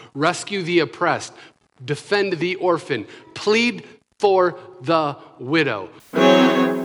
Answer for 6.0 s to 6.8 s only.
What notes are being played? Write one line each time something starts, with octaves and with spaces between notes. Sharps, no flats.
E3 F#3 C4 G#4 C#5